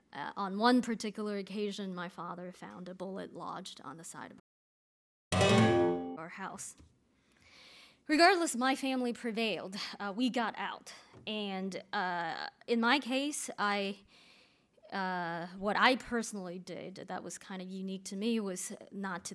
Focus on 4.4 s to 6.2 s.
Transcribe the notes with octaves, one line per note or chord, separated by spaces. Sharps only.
F#2
G3
A2
F2